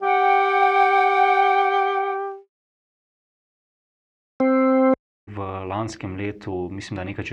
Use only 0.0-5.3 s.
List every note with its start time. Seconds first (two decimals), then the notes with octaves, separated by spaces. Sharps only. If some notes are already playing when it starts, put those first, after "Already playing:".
0.02 G4 F#5 G5
4.40 C4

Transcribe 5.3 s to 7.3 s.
v lanskem letu, mislim, da nekaj